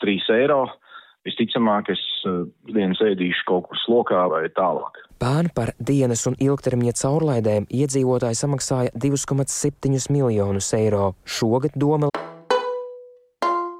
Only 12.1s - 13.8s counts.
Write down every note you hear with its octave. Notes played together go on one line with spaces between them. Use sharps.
E3
B4
F4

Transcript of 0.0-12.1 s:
3 eiro. Visticamāk, es uh, dienas ēdīšu kaut kur slokā vai tālāk. Pērn par dienas un ilgtermiņa caurlaidēm iedzīvotāji samaksāja 2,7 miljonus eiro. Šogad doma